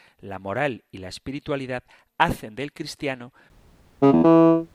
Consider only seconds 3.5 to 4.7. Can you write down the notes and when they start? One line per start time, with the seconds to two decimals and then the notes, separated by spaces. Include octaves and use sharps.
4.02 C#3
4.13 E2
4.24 E3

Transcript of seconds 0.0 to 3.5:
La moral y la espiritualidad hacen del cristiano